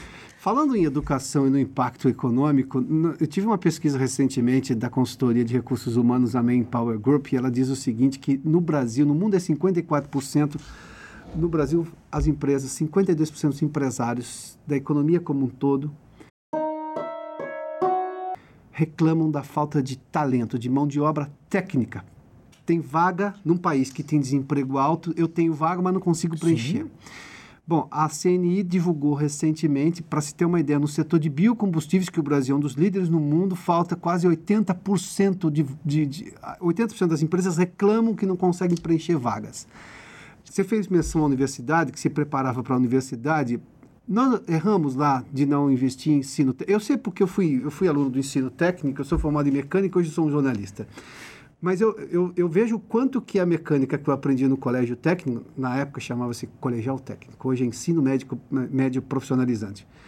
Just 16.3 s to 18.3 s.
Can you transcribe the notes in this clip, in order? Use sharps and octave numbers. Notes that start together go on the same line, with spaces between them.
D#4
E5
C#5
F#4